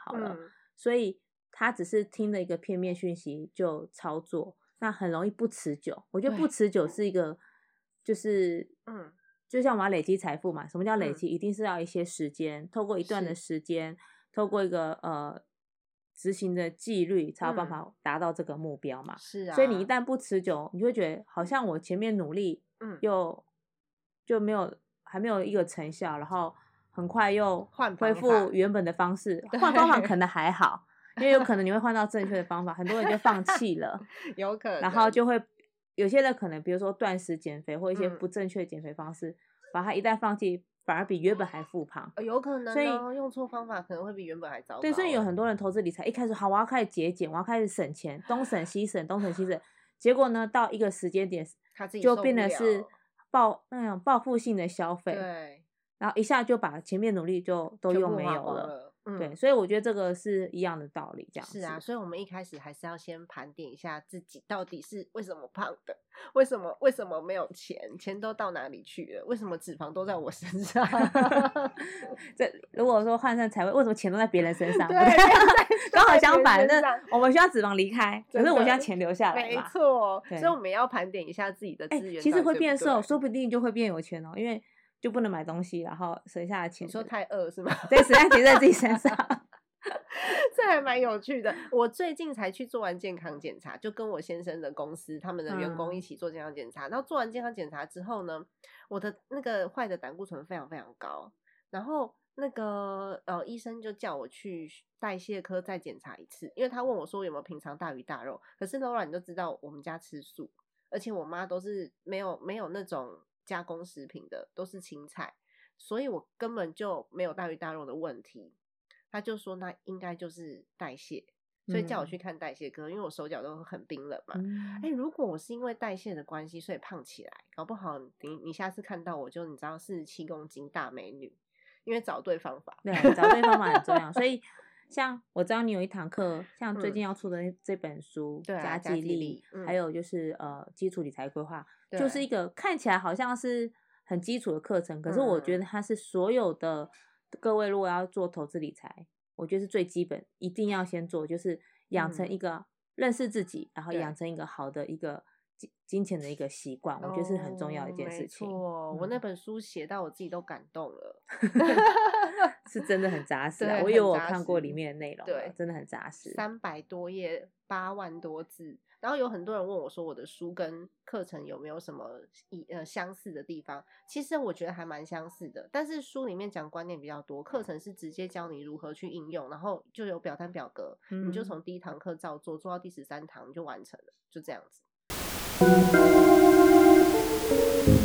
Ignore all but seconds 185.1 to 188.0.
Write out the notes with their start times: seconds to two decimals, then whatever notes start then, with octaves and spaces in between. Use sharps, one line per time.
185.61 F3 F#3 B4 F#5
185.94 D#4 E4 F#4 F5 G5 C6
187.14 A4
187.51 C#4 A#4
187.87 D#2 A2 D#3 G#3 C4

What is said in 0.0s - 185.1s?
好了，嗯所以他只是听了一个片面讯息就操作，那很容易不持久。我觉得不持久是一个，就是嗯，就像我们要累积财富嘛，什么叫累积？一定是要一些时间，透过一段的是时间，透过一个呃执行的纪律，才有办嗯。法达到这个目标嘛。是啊。所以你一旦不持久，你就会觉得好像我前面努力嗯。又就没有还没有一个成效，然后很快又换恢复原本的方式，换方法可能还好，因为有可能你会换到正确的方法，很多人就放弃了，有可。能，然后就会有些人可能比如说断食减肥或一些嗯。不正确的减肥方式，把它一旦放弃，反而比原本还复胖。呃有可能所以哦，用错方法可能会比原本还糟糕。对，所以有很多人投资理财，一开始好，我要开始节俭，我要开始省钱，东省西省，东省西省，结果呢，到一个时间点他自己就变得是报那种报复性的消费，对，然后一下就把前面努力就都用没有了。对，所以我觉得这个是一样的道理，这样是啊，所以我们一开始还是要先盘点一下自己到底是为什么胖的，为什么为什么没有钱，钱都到哪里去了？为什么脂肪都在我身上？这如果说换算财位，为什么钱都在别人身上？对不对刚好相反，那我们需要脂肪离开，可是我们需要钱留下来没嘛。错，所以我们要盘点一下自己的哎、资源、其实会变瘦，说不定就会变有钱哦，因为就不能买东西，然后省下的钱你说太饿是吗？对，省下钱在自己身上。这还蛮有趣的。我最近才去做完健康检查，就跟我先生的公司他们的员工嗯一起做健康检查。然后做完健康检查之后呢，我的那个坏的胆固醇非常非常高，然后那个呃医生就叫我去代谢科再检查一次，因为他问我说有没有平常大鱼大肉。可是 Laura 你都知道我们家吃素，而且我妈都是没有没有那种加工食品的，都是青菜，所以我根本就没有大鱼大肉的问题。他就说那应该就是代谢，所以叫我去看代谢科，因为我手脚都很冰冷嘛。嗯哎、如果我是因为代谢的关系，所以胖起来，搞不好你你下次看到我就你知道四十七公斤大美女，因为找对方法。对，找对方法很重要。所以，像我知道你有一堂课，像最近要出的那这本书《对啊家家计计力还有就是呃基础理财规划，对就是一个看起来好像是很基础的课程，可是我觉嗯。得它是所有的各位如果要做投资理财，我觉得是最基本，一定要先做，就是养成嗯。一个认识自己，然后养成一个好的一个金金钱的一个习惯，我觉得是很重要的一件事情。我嗯那本书写到我自己都感动了。是真的很扎实我有我看过里面的内容，对真的很扎实。三百多页，八万多字。然后有很多人问我说，我的书跟课程有没有什么一呃相似的地方？其实我觉得还蛮相似的，但是书里面讲观念比较多，课程是直接教你如何去应用，然后就有表单表格，你就嗯从第一堂课照做，做到第十三堂你就完成了，就这样子。